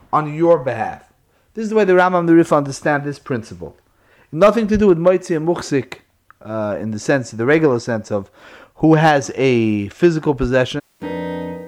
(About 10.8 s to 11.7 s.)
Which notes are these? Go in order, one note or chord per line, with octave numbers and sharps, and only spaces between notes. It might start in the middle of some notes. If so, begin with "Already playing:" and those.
F2 C4 D4 D#4 A#4 B4 B6